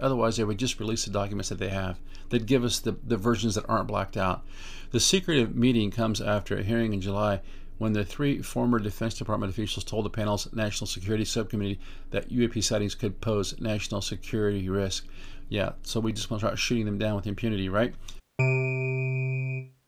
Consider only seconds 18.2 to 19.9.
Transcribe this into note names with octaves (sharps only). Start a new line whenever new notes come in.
C3 D7 D#7